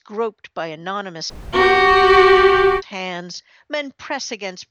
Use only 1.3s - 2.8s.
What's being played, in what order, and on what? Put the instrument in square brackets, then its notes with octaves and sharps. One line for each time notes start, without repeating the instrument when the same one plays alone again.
[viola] F#4 G4